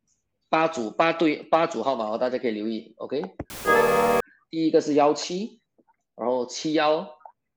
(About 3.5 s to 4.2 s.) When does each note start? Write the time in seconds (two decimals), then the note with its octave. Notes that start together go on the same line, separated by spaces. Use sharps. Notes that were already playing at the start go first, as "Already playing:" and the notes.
3.66 G2 D#3 G3 A#3 G#4
3.74 A4
3.83 G#4